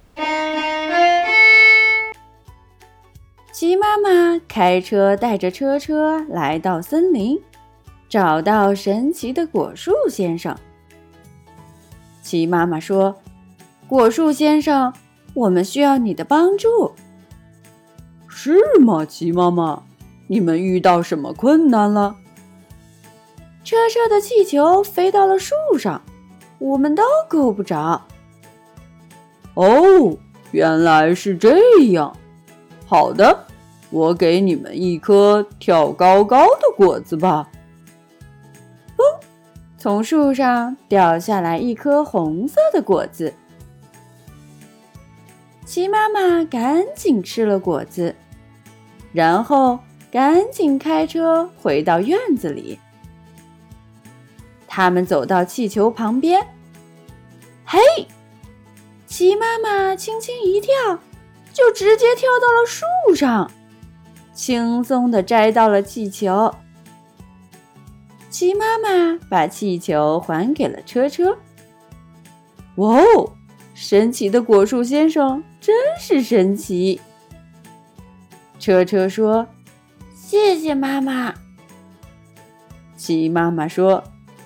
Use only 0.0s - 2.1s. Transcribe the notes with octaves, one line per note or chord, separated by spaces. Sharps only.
D#4
D#4
F4
A4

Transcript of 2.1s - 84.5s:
齐妈妈开车带着车车来到森林，找到神奇的果树先生。齐妈妈说：“果树先生，我们需要你的帮助。”是吗，齐妈妈？你们遇到什么困难了？车车的气球飞到了树上，我们都够不着。哦，原来是这样。好的，我给你们一颗跳高高的果子吧。哦，从树上掉下来一颗红色的果子。鸡妈妈赶紧吃了果子，然后赶紧开车回到院子里。他们走到气球旁边，嘿，鸡妈妈轻轻一跳，就直接跳到了树上，轻松的摘到了气球。鸡妈妈把气球还给了车车。哇哦！神奇的果树先生真是神奇。车车说：“谢谢妈妈。”鸡妈妈说